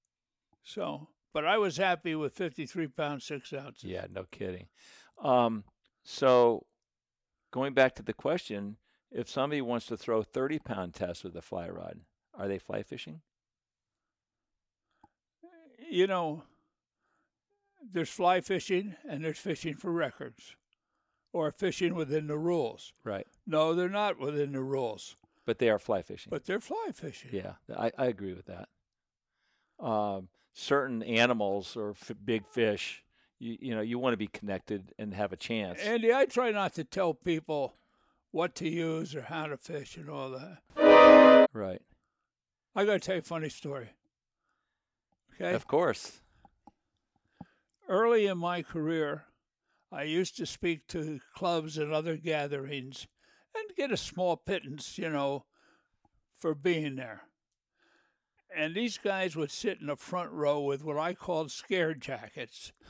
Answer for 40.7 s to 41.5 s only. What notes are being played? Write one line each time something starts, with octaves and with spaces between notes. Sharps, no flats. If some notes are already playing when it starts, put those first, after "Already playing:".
C4 D#4 G#4 B4 D5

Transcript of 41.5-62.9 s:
right. I got to tell you a funny story. Okay. Of course. Early in my career, I used to speak to clubs and other gatherings and get a small pittance, you know, for being there. And these guys would sit in the front row with what I called scare jackets,